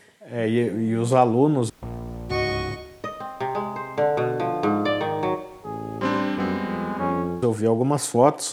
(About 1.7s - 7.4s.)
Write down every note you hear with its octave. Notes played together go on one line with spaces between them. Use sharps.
A#1
D1 C#2 G#2 F#4 D#5 C#6
D#5
C4
C3
G#3
C5
D3
B2
F3
G#2
D5
D#3
F#3
A1 G#4
G3 C4 D4 C5
F#2 G3 G#3 B3 C4
F2
F2 C#4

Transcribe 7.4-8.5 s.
eu vi algumas fotos,